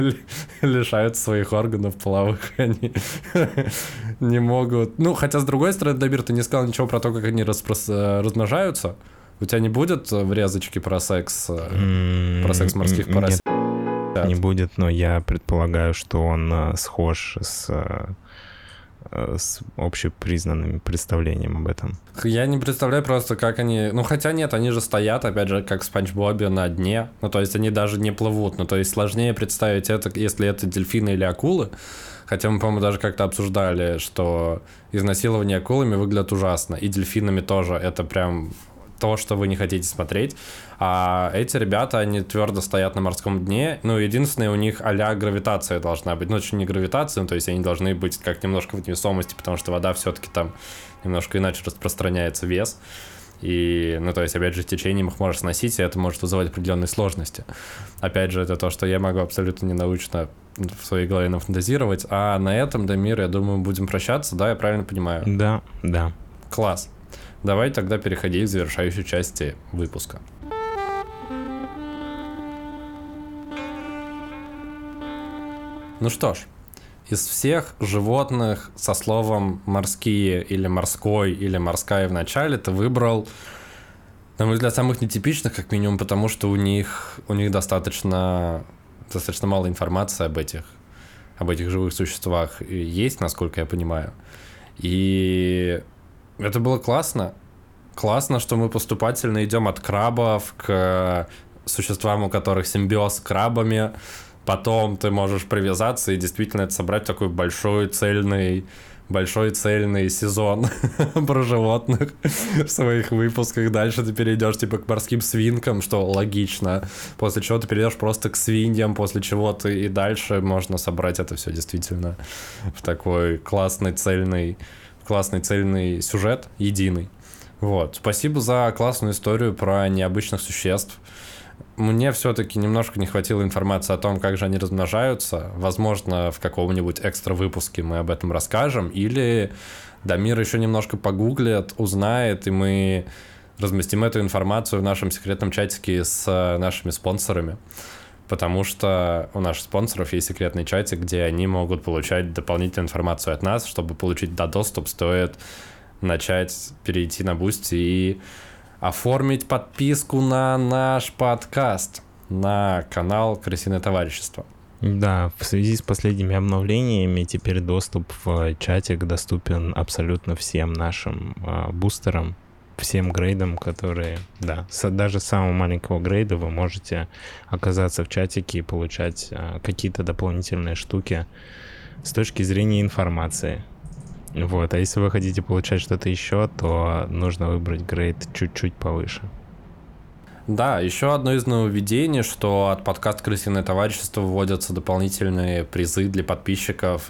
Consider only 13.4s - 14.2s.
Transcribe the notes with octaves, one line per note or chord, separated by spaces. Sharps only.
A#2 F3 A#3 C#4 G#4 B4
G#4 B4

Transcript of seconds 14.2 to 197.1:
Нет, не будет, но я предполагаю, что он э, схож с э, Э, с общепризнанным представлением об этом. Я не представляю просто, как они... Ну, хотя нет, они же стоят, опять же, как Спанч Бобе на дне. Ну, то есть они даже не плывут. Ну, то есть сложнее представить это, если это дельфины или акулы. Хотя мы, по-моему, даже как-то обсуждали, что изнасилование акулами выглядит ужасно. И дельфинами тоже. Это прям то, что вы не хотите смотреть. А эти ребята, они твердо стоят на морском дне. Ну, единственное, у них а гравитация должна быть. Ну, очень не гравитация, ну, то есть они должны быть как немножко в невесомости, потому что вода все-таки там немножко иначе распространяется вес. И, ну, то есть, опять же, течением их можешь сносить, и это может вызывать определенные сложности. Опять же, это то, что я могу абсолютно ненаучно в своей голове нафантазировать. А на этом, Дамир, я думаю, будем прощаться, да, я правильно понимаю? Да, да. Класс. Давай тогда переходи к завершающей части выпуска. Ну что ж, из всех животных со словом «морские» или «морской» или «морская» в начале ты выбрал, на мой взгляд, самых нетипичных, как минимум, потому что у них, у них достаточно достаточно мало информации об этих, об этих живых существах есть, насколько я понимаю. И это было классно. Классно, что мы поступательно идем от крабов к существам, у которых симбиоз с крабами. Потом ты можешь привязаться и действительно это собрать такой большой цельный большой цельный сезон про животных в своих выпусках. Дальше ты перейдешь типа к морским свинкам, что логично. После чего ты перейдешь просто к свиньям, после чего ты и дальше можно собрать это все действительно в такой классный цельный, классный цельный сюжет, единый. Вот. Спасибо за классную историю про необычных существ мне все-таки немножко не хватило информации о том, как же они размножаются. Возможно, в каком-нибудь экстра выпуске мы об этом расскажем. Или Дамир еще немножко погуглит, узнает, и мы разместим эту информацию в нашем секретном чатике с нашими спонсорами. Потому что у наших спонсоров есть секретный чатик, где они могут получать дополнительную информацию от нас. Чтобы получить до доступ, стоит начать перейти на Boosty и оформить подписку на наш подкаст, на канал Крысиное товарищество. Да, в связи с последними обновлениями теперь доступ в чатик доступен абсолютно всем нашим э, бустерам, всем грейдам, которые, да, даже самого маленького грейда вы можете оказаться в чатике и получать э, какие-то дополнительные штуки с точки зрения информации. Вот, а если вы хотите получать что-то еще, то нужно выбрать грейд чуть-чуть повыше. Да, еще одно из нововведений, что от подкаста «Крысиное товарищество» вводятся дополнительные призы для подписчиков